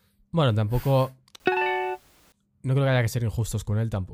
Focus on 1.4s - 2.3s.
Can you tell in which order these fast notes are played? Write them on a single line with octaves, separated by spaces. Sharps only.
F#4 G#5 A5 D5 F#5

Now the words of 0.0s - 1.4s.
Bueno, tampoco.